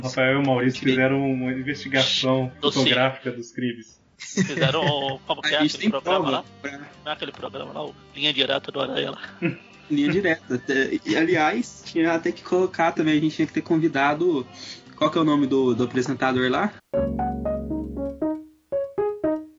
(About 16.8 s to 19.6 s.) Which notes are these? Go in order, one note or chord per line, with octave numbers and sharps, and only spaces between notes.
C#2 C#3 F#3 A#3 C#5
F#5
D#5
D#4
C#4
D#4
C#5
G#4
D#4